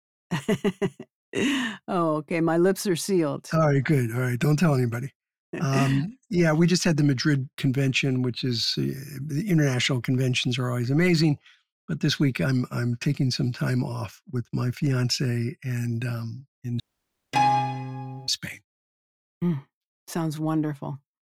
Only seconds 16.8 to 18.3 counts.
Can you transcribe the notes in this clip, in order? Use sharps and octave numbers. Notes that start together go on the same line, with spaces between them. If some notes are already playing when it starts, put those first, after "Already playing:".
C3 G#5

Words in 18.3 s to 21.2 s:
Spain. Sounds wonderful.